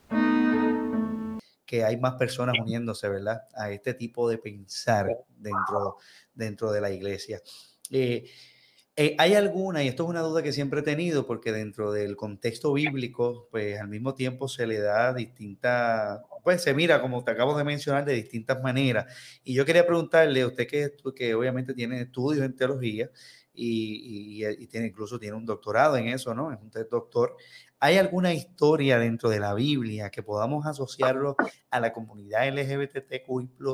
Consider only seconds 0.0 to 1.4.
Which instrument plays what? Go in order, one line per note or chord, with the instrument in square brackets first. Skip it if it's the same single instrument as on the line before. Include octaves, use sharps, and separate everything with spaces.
[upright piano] A3 [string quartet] B3 D#4
[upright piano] A4
A3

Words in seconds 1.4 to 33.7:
que hay más personas uniéndose, ¿verdad? A este tipo de pensar dentro, dentro de la iglesia. Eh, eh, ¿Hay alguna, y esto es una duda que siempre he tenido, porque dentro del contexto bíblico, pues al mismo tiempo se le da distinta, pues se mira, como te acabo de mencionar, de distintas maneras. Y yo quería preguntarle a usted que, que obviamente tiene estudios en teología y, y, tiene, incluso tiene un doctorado en eso, ¿no? Es un doctor. ¿Hay alguna historia dentro de la Biblia que podamos asociarlo a la comunidad LGBTQI